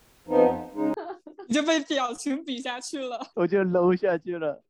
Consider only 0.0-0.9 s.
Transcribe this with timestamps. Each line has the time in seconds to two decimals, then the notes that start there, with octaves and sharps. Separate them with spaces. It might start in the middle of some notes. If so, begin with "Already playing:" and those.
0.27 F2 F3 B3 D#4
0.73 C#3 G#3 D#4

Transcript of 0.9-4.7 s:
你就被表情比下去了， 我就搂下去了。